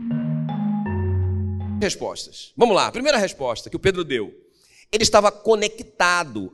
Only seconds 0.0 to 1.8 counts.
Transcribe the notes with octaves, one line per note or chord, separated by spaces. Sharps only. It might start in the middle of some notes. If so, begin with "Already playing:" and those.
Already playing: A#3
D#3
G#3
F#2
G#3
G#3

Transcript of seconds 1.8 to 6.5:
respostas. Vamos lá. A primeira resposta que o Pedro deu. Ele estava conectado